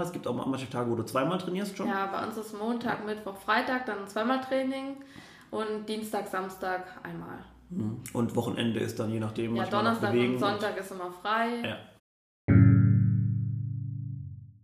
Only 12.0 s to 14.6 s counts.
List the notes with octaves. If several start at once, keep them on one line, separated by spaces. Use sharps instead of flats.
F#2 A2 C#3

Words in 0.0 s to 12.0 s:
Es gibt auch manche Tage, wo du zweimal trainierst schon. Ja, bei uns ist Montag, Mittwoch, Freitag dann zweimal Training und Dienstag, Samstag einmal. Mhm. Und Wochenende ist dann je nachdem. Ja, Donnerstag und Sonntag ist immer frei. Ja.